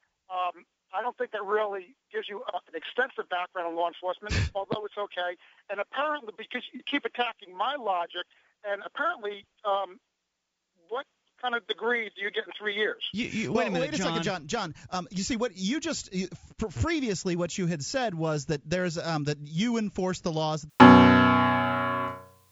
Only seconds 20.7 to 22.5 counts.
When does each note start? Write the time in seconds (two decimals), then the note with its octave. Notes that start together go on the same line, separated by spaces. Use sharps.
20.80 F#2 B2